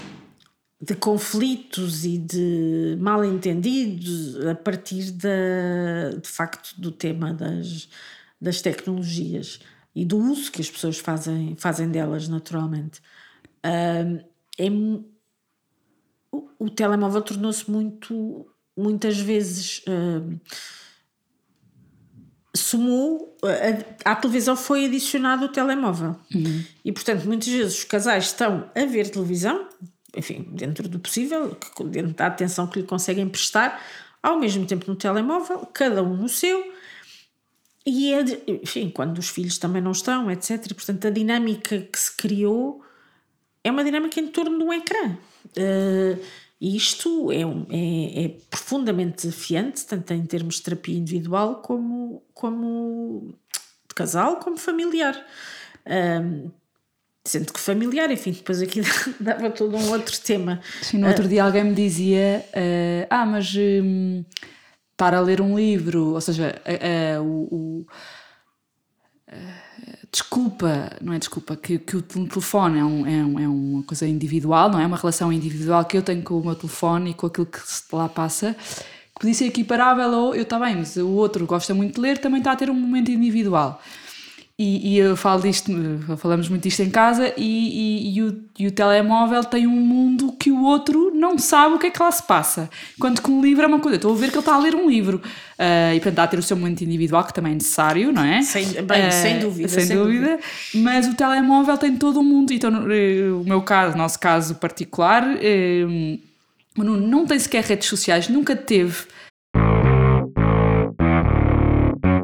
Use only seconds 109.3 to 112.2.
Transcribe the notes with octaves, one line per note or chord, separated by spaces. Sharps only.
A1
C2
A1
E2
D1
F#2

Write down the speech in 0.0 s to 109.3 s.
de conflitos e de mal entendidos a partir da, de facto do tema das, das tecnologias e do uso que as pessoas fazem, fazem delas naturalmente. Um, é, o, o telemóvel tornou-se muito, muitas vezes. Um, sumou, à televisão foi adicionado o telemóvel. Uhum. E, portanto, muitas vezes os casais estão a ver televisão, enfim, dentro do possível, dentro da atenção que lhe conseguem prestar, ao mesmo tempo no telemóvel, cada um no seu, e é, enfim, quando os filhos também não estão, etc. Portanto, a dinâmica que se criou é uma dinâmica em torno de um ecrã. Uh, isto é, é, é, profundamente desafiante, tanto em termos de terapia individual como, como de casal, como familiar. Um, sendo que familiar, enfim, depois aqui dava todo um outro tema. Sim, no outro uh, dia alguém me dizia: uh, Ah, mas um, estar a ler um livro, ou seja, uh, o desculpa, não é desculpa, que, que o telefone é, um, é, um, é, uma coisa individual, não é? Uma relação individual que eu tenho com o meu telefone e com aquilo que lá passa, que podia ser equiparável ou eu está bem, mas o outro gosta muito de ler, também está a ter um momento individual. E, e, eu falo disto, falamos muito disto em casa, e, e, e, o, e o telemóvel tem um mundo que o outro não sabe o que é que lá se passa. Enquanto que um livro é uma coisa, estou a ver que ele está a ler um livro. Uh, e portanto está a ter o seu momento individual, que também é necessário, não é? Sem, bem, uh, sem dúvida. Sem, sem dúvida. dúvida. Mas o telemóvel tem todo o mundo. Então, o meu caso, o nosso caso particular, não tem sequer redes sociais, nunca teve